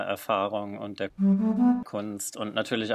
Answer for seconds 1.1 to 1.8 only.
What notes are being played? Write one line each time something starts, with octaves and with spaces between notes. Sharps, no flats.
G3
A3
B3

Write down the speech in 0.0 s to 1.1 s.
Erfahrung und der